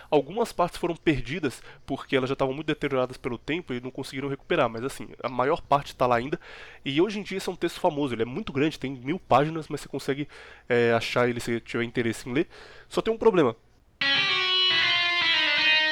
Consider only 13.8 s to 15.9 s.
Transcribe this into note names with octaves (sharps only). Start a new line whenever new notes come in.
C#4
G4
F#4
E4
F4
E4
D#4
D4
D#4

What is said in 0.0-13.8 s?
Algumas partes foram perdidas porque elas já estavam muito deterioradas pelo tempo e não conseguiram recuperar, mas assim, a maior parte está lá ainda. E hoje em dia esse é um texto famoso, ele é muito grande, tem mil páginas, mas você consegue é, achar ele se tiver interesse em ler. Só tem um problema: